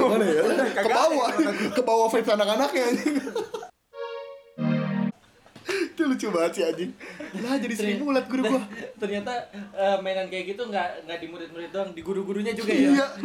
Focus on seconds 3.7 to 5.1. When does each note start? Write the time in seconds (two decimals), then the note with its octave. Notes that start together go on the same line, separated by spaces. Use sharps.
3.91 A#4 C#5
4.56 D#3 G3 A#3 C5 D#5